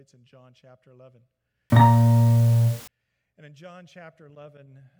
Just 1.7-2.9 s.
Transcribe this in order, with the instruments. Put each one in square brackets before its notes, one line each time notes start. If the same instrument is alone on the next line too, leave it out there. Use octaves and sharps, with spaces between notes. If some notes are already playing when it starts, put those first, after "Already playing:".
[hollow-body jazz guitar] A#2 A#5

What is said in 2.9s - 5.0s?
And in John chapter 11,